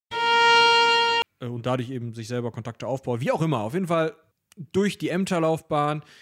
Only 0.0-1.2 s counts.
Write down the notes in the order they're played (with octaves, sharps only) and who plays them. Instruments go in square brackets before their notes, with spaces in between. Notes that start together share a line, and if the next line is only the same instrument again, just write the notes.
[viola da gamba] A#4